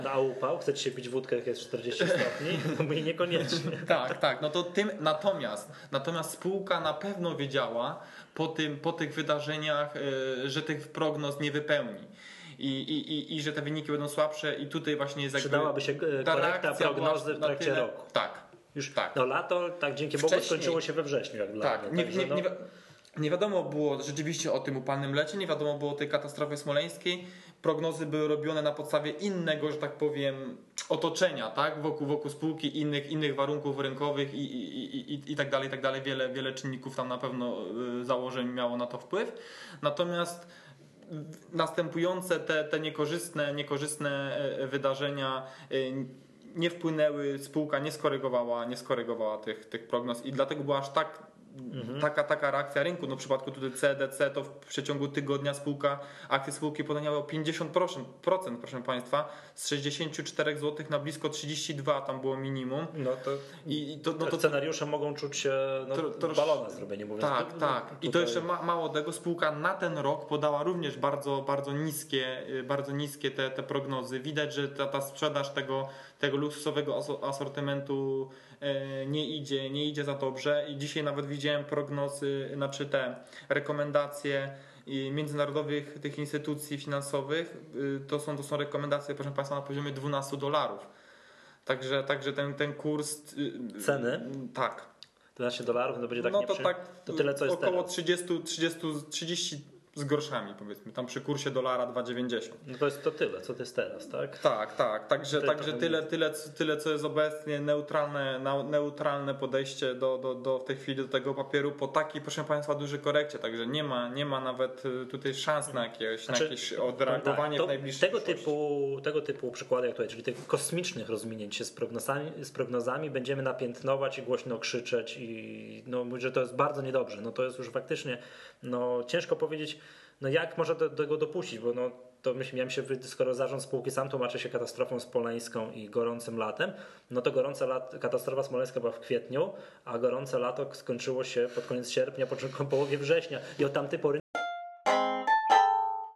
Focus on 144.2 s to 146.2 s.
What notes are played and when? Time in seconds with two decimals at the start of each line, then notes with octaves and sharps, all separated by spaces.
144.35 F5
144.86 G#3 C4 D5 B5
145.27 A5
145.50 G#4 A4 G5 B5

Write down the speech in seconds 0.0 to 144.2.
Na upał, chcecie się pić wódkę, jak jest 40 stopni? No my niekoniecznie. tak, tak, no to tym, natomiast, natomiast spółka na pewno wiedziała po, tym, po tych wydarzeniach, y, że tych prognoz nie wypełni i, i, i, że te wyniki będą słabsze i tutaj właśnie jest Przydałaby się e, korekta prognozy w trakcie tyle, roku. Tak. Już tak. No lato, tak dzięki Bogu skończyło się we wrześniu. Jak tak, dla mnie. Nie, nie, no... nie, nie wiadomo było rzeczywiście o tym upalnym lecie, nie wiadomo było o tej katastrofie smoleńskiej. Prognozy były robione na podstawie innego, że tak powiem, otoczenia, tak? Wokół, wokół spółki, innych, innych warunków rynkowych i, i, i, i tak dalej, i tak dalej. Wiele, wiele czynników tam na pewno e, założeń miało na to wpływ. Natomiast następujące te, te niekorzystne, niekorzystne e, wydarzenia e, nie wpłynęły, spółka nie skorygowała, nie skorygowała tych, tych prognoz i dlatego była aż tak Mhm. Taka, taka reakcja rynku. No w przypadku tutaj CDC to w przeciągu tygodnia spółka, akcje spółki podaniały o 50%, procent, proszę Państwa, z 64 zł na blisko 32 tam było minimum. No to, I, to, no to scenariusze mogą czuć się no, to, to, balona zrobienie, mówiąc. Tak, no, tak. I to jeszcze ma, mało tego, spółka na ten rok podała również bardzo, bardzo niskie, y, bardzo niskie te, te prognozy. Widać, że ta, ta sprzedaż tego, tego luksusowego asortymentu E, nie idzie, nie idzie za dobrze i dzisiaj nawet widziałem prognozy, znaczy te rekomendacje międzynarodowych tych instytucji finansowych, y, to są, to są rekomendacje, proszę Państwa, na poziomie 12 dolarów. Także, także ten, ten kurs. Y, Ceny? Tak. 12 dolarów to będzie tak No to tak. To tyle co jest około teraz. 30, 30, 30 z groszami powiedzmy, tam przy kursie dolara 2,90. No to jest to tyle, co to jest teraz, tak? Tak, tak, także, także tyle, tyle, tyle, co jest obecnie neutralne, neutralne podejście do, do, do w tej chwili do tego papieru po takiej, proszę Państwa, dużej korekcie, także nie ma, nie ma nawet y, tutaj szans na jakieś, znaczy, na jakieś odreagowanie tak, w najbliższym tego typu, tego typu przykłady jak tutaj, czyli tych kosmicznych rozwinięć się z prognozami, z prognozami będziemy napiętnować i głośno krzyczeć i no, mówić, że to jest bardzo niedobrze. No to jest już faktycznie, no ciężko powiedzieć, no jak można do, do tego dopuścić, bo no, to myślę, miałem się, skoro zarząd spółki sam tłumaczy się katastrofą smoleńską i gorącym latem, no to gorąca lat, katastrofa smoleńska była w kwietniu, a gorące lato skończyło się pod koniec sierpnia, początku połowie września i od tamtej pory